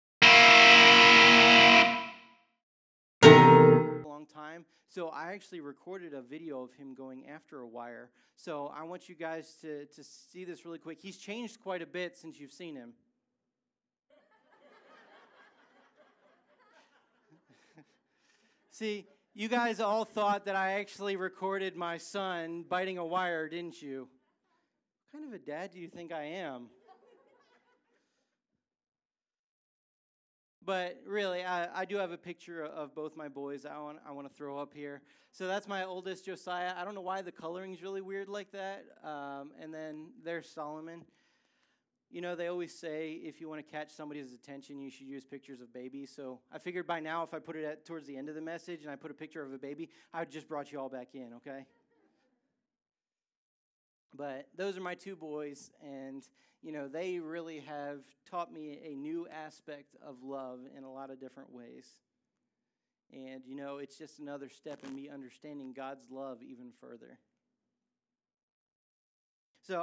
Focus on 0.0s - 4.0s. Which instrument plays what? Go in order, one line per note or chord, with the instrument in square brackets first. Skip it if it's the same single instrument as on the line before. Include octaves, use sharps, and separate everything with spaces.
[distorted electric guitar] A#3 E4
[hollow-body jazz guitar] E2 [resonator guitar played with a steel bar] C3 D#3 [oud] A4 A#4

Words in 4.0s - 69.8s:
long time, so I actually recorded a video of him going after a wire. So I want you guys to, to see this really quick. He's changed quite a bit since you've seen him. See, you guys all thought that I actually recorded my son biting a wire, didn't you? What kind of a dad do you think I am? But really, I, I do have a picture of both my boys I want, I want to throw up here. So that's my oldest, Josiah. I don't know why the coloring's really weird like that. Um, and then there's Solomon. You know, they always say if you want to catch somebody's attention, you should use pictures of babies. So I figured by now, if I put it at, towards the end of the message and I put a picture of a baby, I just brought you all back in, okay? But those are my two boys, and you know they really have taught me a new aspect of love in a lot of different ways. And you know, it's just another step in me understanding God's love even further. So